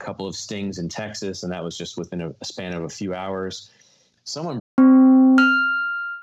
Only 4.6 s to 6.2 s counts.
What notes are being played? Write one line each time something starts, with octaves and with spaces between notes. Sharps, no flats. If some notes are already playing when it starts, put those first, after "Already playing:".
C4
F6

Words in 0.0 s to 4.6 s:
couple of stings in Texas, and that was just within a, span of a few hours. Someone